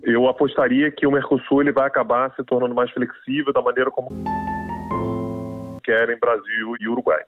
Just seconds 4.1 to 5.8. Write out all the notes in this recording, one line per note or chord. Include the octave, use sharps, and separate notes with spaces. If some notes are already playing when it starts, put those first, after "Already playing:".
Already playing: E2 B2 G#3 C4
A5
A5
A#5
A2 F3 A3 C4 C6